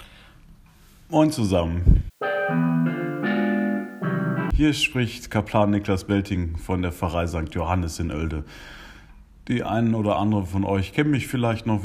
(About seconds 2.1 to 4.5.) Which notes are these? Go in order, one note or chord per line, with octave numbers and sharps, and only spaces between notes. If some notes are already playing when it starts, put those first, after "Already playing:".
G#4 C5 D5 G5
E3 B3
D3 F4 C5
G#3 B3 D4 F4 F#4
C3 D#3 E3 F#3 G3
D3 F3 E4 G4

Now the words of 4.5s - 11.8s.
Hier spricht Kaplan Niklas Belting von der Pfarrei St. Johannes in Oelde. Die einen oder andere von euch kennen mich vielleicht noch.